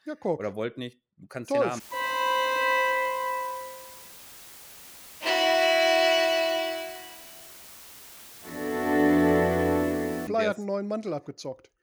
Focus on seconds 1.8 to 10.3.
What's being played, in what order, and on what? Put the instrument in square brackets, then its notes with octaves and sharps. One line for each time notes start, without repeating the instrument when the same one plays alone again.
[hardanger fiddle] C5 B5
[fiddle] E4 F#4
[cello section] F2 B3 D4 E4 F#4 A4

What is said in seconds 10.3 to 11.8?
Fly hat einen neuen Mantel abgezockt.